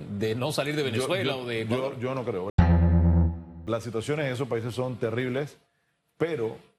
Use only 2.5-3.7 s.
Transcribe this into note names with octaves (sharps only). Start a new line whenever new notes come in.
E2 F3